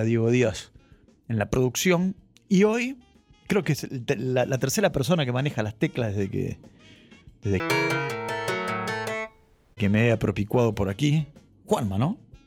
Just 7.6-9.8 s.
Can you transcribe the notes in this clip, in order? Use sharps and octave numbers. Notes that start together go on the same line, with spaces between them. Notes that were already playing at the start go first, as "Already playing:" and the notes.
Already playing: E3
C#3 A#4
C#3
A2
A3
F#3
A2
A3
A3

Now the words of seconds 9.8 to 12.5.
que me he apropicuado por aquí. Juanma, ¿no?